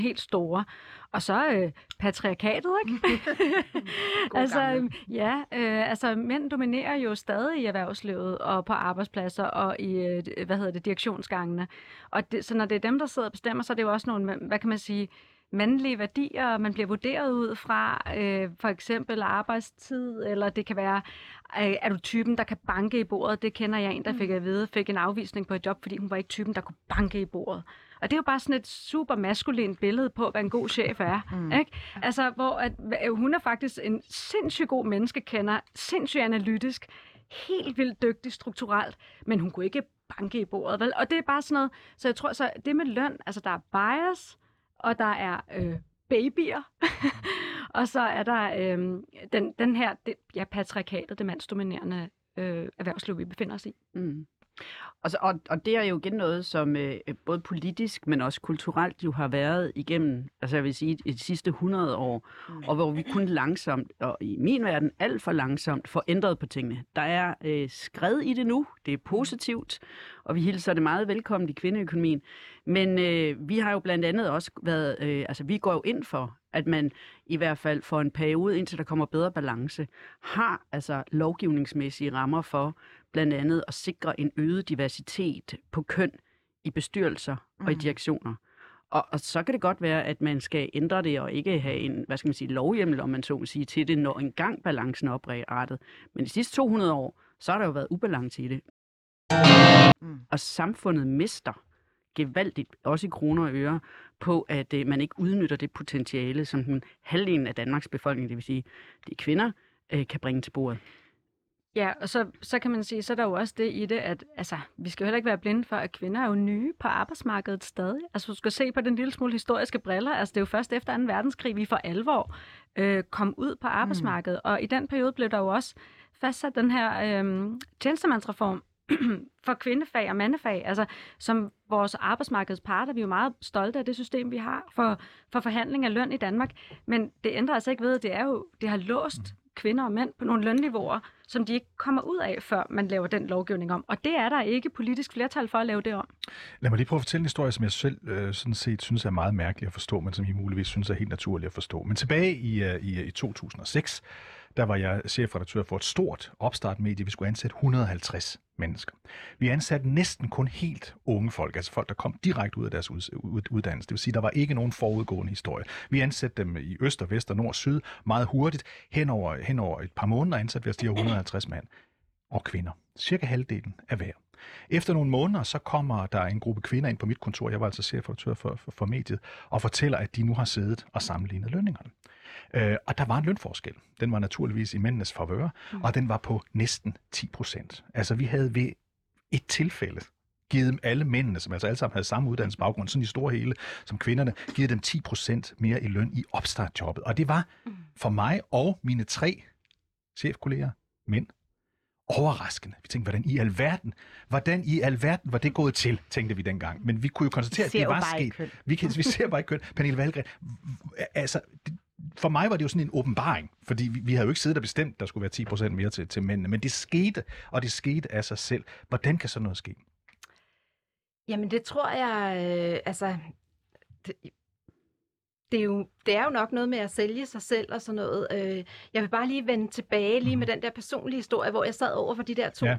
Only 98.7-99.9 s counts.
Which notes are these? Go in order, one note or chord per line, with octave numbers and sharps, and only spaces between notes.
E3 A#4 G5
C2 C#3 A#3 D#4 C5